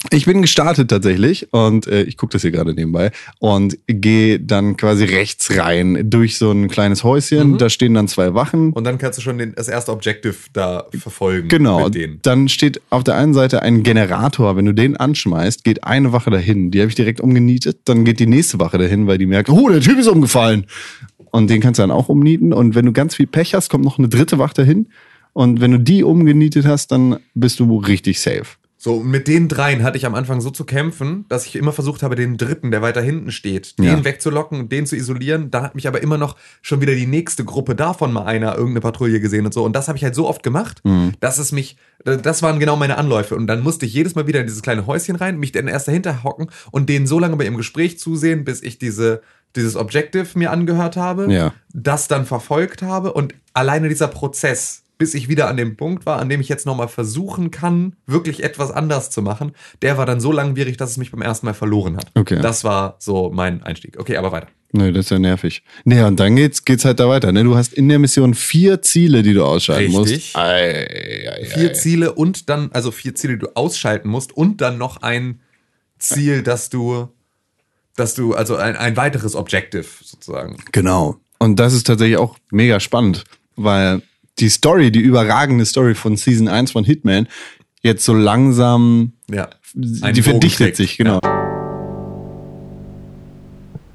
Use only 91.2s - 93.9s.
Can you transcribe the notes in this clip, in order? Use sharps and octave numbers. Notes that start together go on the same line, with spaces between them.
G1 F#3 G4 A4 D5 A#5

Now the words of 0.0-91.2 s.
Ich bin gestartet tatsächlich und äh, ich gucke das hier gerade nebenbei und gehe dann quasi rechts rein durch so ein kleines Häuschen. Da stehen dann zwei Wachen. Und dann kannst du schon den, das erste Objective da verfolgen. Genau, dann steht auf der einen Seite ein Generator. Wenn du den anschmeißt, geht eine Wache dahin. Die habe ich direkt umgenietet. Dann geht die nächste Wache dahin, weil die merkt, oh, der Typ ist umgefallen. Und den kannst du dann auch umnieten. Und wenn du ganz viel Pech hast, kommt noch eine dritte Wache dahin. Und wenn du die umgenietet hast, dann bist du richtig safe. So, mit den dreien hatte ich am Anfang so zu kämpfen, dass ich immer versucht habe, den dritten, der weiter hinten steht, den Ja. wegzulocken und den zu isolieren. Dann hat mich aber immer noch schon wieder die nächste Gruppe davon mal einer irgendeine Patrouille gesehen und so. Und das habe ich halt so oft gemacht, dass es mich, das waren genau meine Anläufe. Und dann musste ich jedes Mal wieder in dieses kleine Häuschen rein, mich dann erst dahinter hocken und denen so lange bei ihrem Gespräch zusehen, bis ich diese, dieses Objective mir angehört habe, Ja. das dann verfolgt habe und alleine dieser Prozess, bis ich wieder an dem Punkt war, an dem ich jetzt nochmal versuchen kann, wirklich etwas anders zu machen, der war dann so langwierig, dass es mich beim ersten Mal verloren hat. Okay. Das war so mein Einstieg. Okay, aber weiter. Nee, das ist ja nervig. Nee, und dann geht's, geht's halt da weiter. Ne? Du hast in der Mission vier Ziele, die du ausschalten Richtig. musst. Ei, ei, Vier ei. Ziele und dann, also vier Ziele, die du ausschalten musst und dann noch ein Ziel, dass du, dass du, also ein, ein weiteres Objective sozusagen. Genau. Und das ist tatsächlich auch mega spannend, weil die Story, die überragende Story von Season 1 von Hitman, jetzt so langsam, Ja. die verdichtet sich, genau.